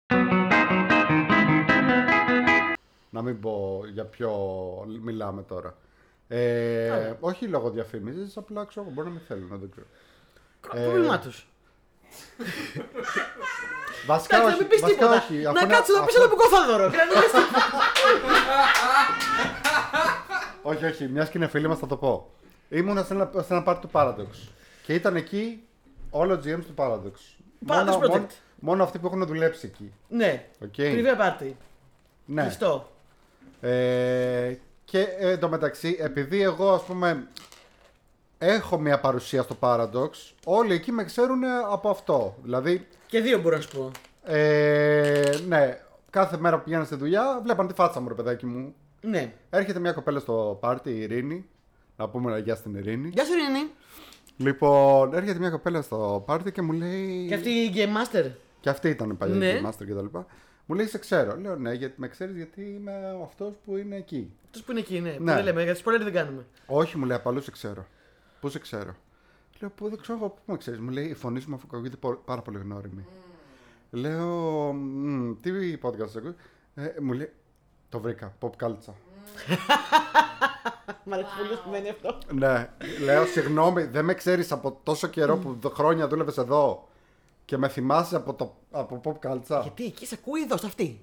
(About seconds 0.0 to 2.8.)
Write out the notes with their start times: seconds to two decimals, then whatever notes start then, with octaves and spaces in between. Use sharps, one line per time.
0.11 F#3 B3
0.31 F#3
0.51 A#3 D#4 G#4 C5
0.70 F#3
0.90 A#3 D#4 G#4 C5
1.09 D#3
1.30 G#3 C4 E4
1.48 D#3
1.69 G#3 C4 E4
1.89 B3
2.08 E4 G#4
2.28 B3
2.47 E4 G#4